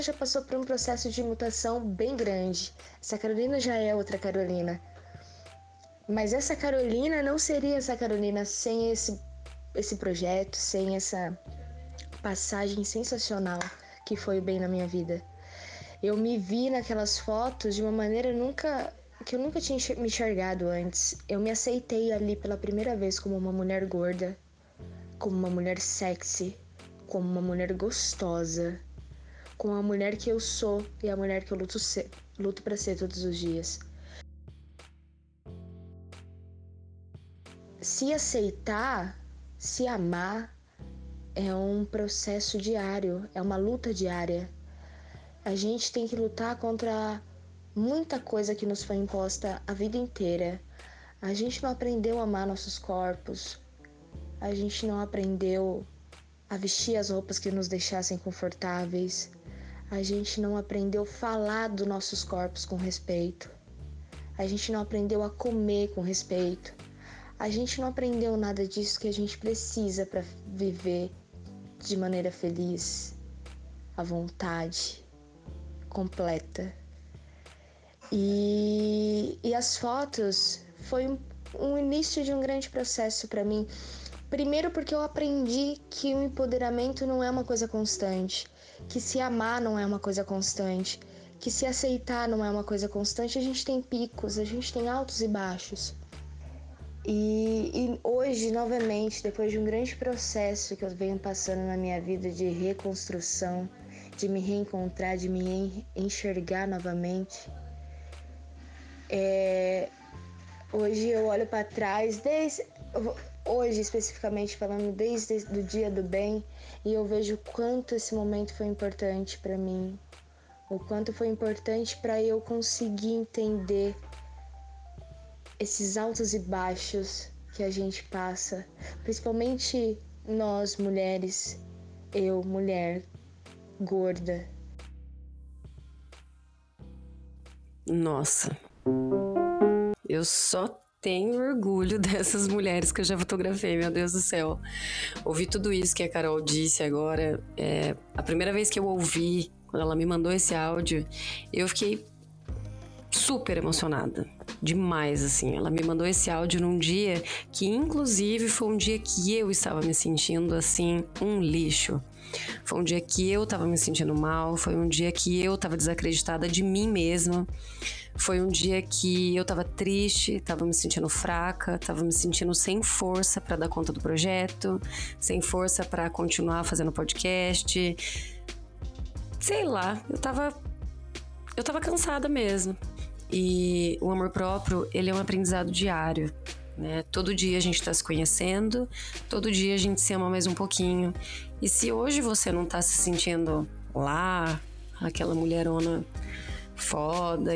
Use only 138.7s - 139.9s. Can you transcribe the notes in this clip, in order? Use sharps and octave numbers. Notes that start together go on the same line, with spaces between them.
C3
G3
F4
G#3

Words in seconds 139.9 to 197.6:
eu só tenho orgulho dessas mulheres que eu já fotografei, meu Deus do céu. Ouvi tudo isso que a Carol disse agora. É, a primeira vez que eu ouvi, quando ela me mandou esse áudio, eu fiquei super emocionada. Demais, assim. Ela me mandou esse áudio num dia que, inclusive, foi um dia que eu estava me sentindo assim, um lixo. Foi um dia que eu estava me sentindo mal, foi um dia que eu estava desacreditada de mim mesma. Foi um dia que eu estava triste, estava me sentindo fraca, estava me sentindo sem força para dar conta do projeto, sem força para continuar fazendo podcast. Sei lá, eu estava eu tava cansada mesmo. E o amor próprio, ele é um aprendizado diário. Né? Todo dia a gente está se conhecendo, todo dia a gente se ama mais um pouquinho. E se hoje você não está se sentindo lá, aquela mulherona foda